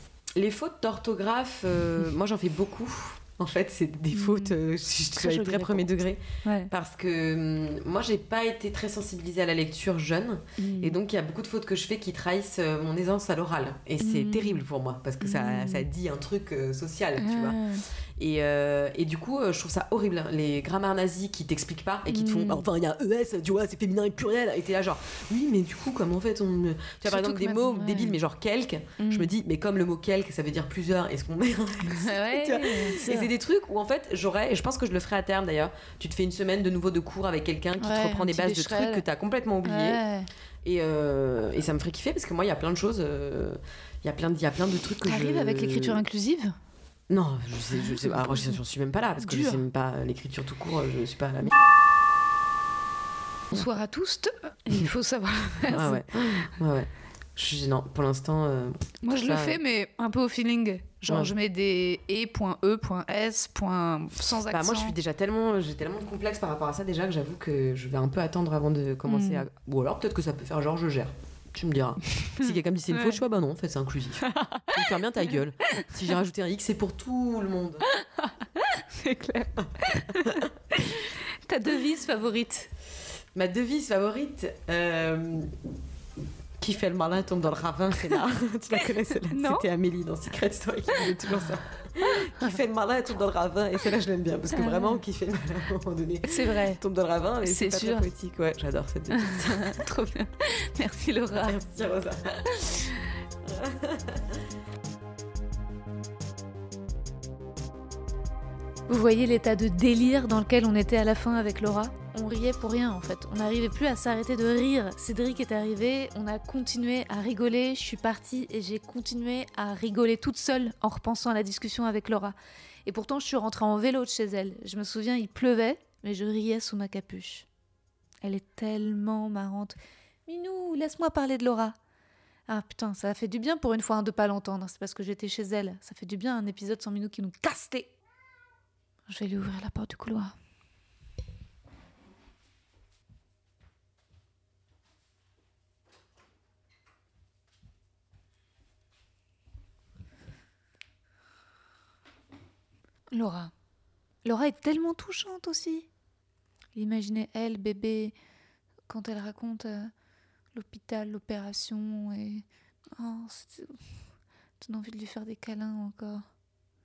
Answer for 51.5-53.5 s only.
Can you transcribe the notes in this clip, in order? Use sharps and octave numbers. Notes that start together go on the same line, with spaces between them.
G#5 C#6 D6 A6 E7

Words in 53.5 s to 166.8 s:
Bonsoir à tous. Il faut savoir. Ah ouais, ouais, ouais. Je suis- non, pour l'instant, euh, Moi, je Ça, le fais, mais un peu au feeling. Genre, Ouais. je mets des e.e.s, point sans accent. bah, moi je suis déjà tellement, j'ai tellement de complexes par rapport à ça déjà que j'avoue que je vais un peu attendre avant de commencer Mm. à, ou alors peut-être que ça peut faire genre je gère. Tu me diras. Si quelqu'un me dit c'est une Ouais. faute, je vois bah non, en fait c'est inclusif. Tu me fermes bien ta gueule. Si j'ai rajouté un X, c'est pour tout le monde. C'est clair. Ta devise favorite? Ma devise favorite, euh, qui fait le malin tombe dans le ravin, c'est là. tu la connais celle-là. C'était Amélie dans Secret Story qui disait toujours ça. qui fait le malin tombe dans le ravin, et celle-là je l'aime bien parce que Ah. vraiment qui fait le malin à un moment donné. C'est vrai. Tombe dans le ravin, C'est sûr. très poétique. Ouais, j'adore cette devise. Trop bien. Merci Laura. Merci Rosa. Vous voyez l'état de délire dans lequel on était à la fin avec Laura? On riait pour rien en fait. On n'arrivait plus à s'arrêter de rire. Cédric est arrivé, on a continué à rigoler. Je suis partie et j'ai continué à rigoler toute seule en repensant à la discussion avec Laura. Et pourtant, je suis rentrée en vélo de chez elle. Je me souviens, il pleuvait, mais je riais sous ma capuche. Elle est tellement marrante. Minou, laisse-moi parler de Laura. Ah putain, ça a fait du bien pour une fois hein, de pas l'entendre. C'est parce que j'étais chez elle. Ça fait du bien un épisode sans Minou qui nous casse les je vais lui ouvrir la porte du couloir. Laura. Laura est tellement touchante aussi. Imaginez elle, bébé, quand elle raconte euh, l'hôpital, l'opération et... Oh, c'est... T'as envie de lui faire des câlins encore.